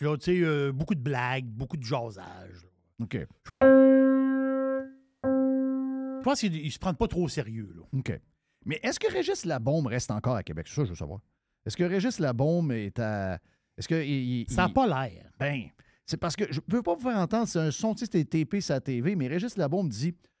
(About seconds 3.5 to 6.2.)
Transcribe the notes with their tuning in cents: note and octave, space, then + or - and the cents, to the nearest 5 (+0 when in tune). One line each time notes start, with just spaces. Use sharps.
C4 +30
C4 +20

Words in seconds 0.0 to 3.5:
là, tu sais, euh, beaucoup de blagues, beaucoup de jasage. là. OK. Je